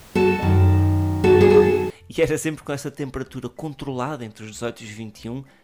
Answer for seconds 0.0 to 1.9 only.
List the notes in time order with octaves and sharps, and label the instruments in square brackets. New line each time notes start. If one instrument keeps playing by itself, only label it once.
[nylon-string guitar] F#4 A4
F#2 D#3
F#4 A4
G#4
F#4 A4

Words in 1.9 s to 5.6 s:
E era sempre com essa temperatura controlada entre os 18 e os 21